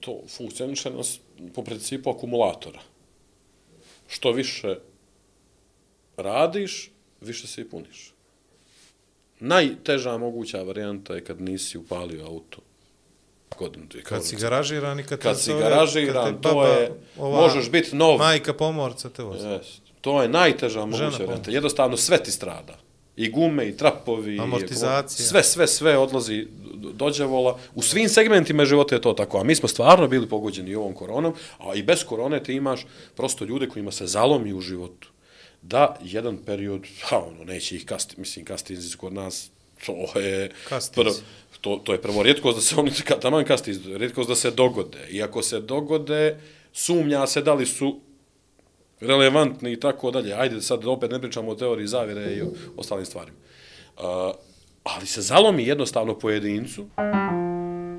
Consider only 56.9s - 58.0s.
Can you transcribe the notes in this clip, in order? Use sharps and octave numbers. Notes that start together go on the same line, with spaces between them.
G#3
G3
F3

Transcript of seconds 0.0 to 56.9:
To funkcioniše nas po principu akumulatora. Što više radiš, više se i puniš. Najteža moguća varijanta je kad nisi upalio auto. Godinu, dvije, Kad si garažiran i kad, Kad si garažiran, kad to je- možeš biti nov. Majka pomorca te vozi. Jest. To je najteža moguća pomoć. Jednostavno sve ti strada. I gume, i trapovi, Amortizacija. I, sve, sve, sve odlazi do- do đavola. U svim segmentima života je to tako. A mi smo stvarno bili pogođeni i ovom koronom, a i bez korone ti imaš prosto ljude kojima se zalomi u životu. Da, jedan period, ha, ono, neće ih kasti, mislim, kastinzi kod nas, to je... Kastinzi to, to je prvo rijetkost da se oni, ka- taman kasti, rijetkost da se dogode. I ako se dogode, sumnja se da li su relevantni i tako dalje. Ajde sad opet ne pričamo o teoriji zavire i o ostalim stvarima. Uh, ali se zalomi jednostavno pojedincu